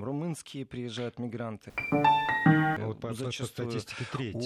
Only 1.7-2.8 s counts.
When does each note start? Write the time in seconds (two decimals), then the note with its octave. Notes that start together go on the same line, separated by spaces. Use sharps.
1.78 D7
1.92 D3
2.04 A5
2.29 A#6
2.46 D#3